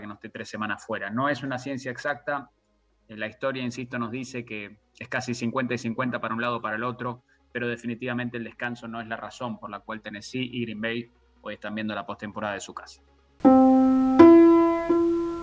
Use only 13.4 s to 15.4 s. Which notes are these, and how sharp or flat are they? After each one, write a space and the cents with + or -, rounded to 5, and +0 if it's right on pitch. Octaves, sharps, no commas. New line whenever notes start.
C4 +0
E4 +25
E4 +45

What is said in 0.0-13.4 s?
que no esté tres semanas fuera. No es una ciencia exacta. La historia, insisto, nos dice que es casi 50 y 50 para un lado para el otro, pero definitivamente el descanso no es la razón por la cual Tennessee y Green Bay hoy están viendo la postemporada de su casa.